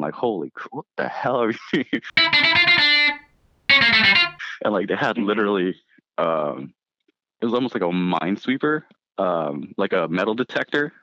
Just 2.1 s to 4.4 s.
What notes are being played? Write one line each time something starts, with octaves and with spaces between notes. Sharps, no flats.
E4
D4
E4
F4
F4
D4
C#4
A#3
A3
G3
F4